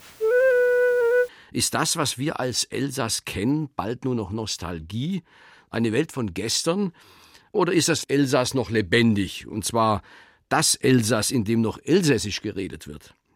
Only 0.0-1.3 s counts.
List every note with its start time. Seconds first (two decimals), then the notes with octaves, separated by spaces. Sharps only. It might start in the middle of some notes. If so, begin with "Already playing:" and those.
0.21 A4
0.31 B4
0.40 C5
0.51 B4
1.01 A#4
1.11 B4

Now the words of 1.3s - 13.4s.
Ist das, was wir als Elsass kennen, bald nur noch Nostalgie, eine Welt von gestern? Oder ist das Elsass noch lebendig, und zwar das Elsass, in dem noch Elsässisch geredet wird?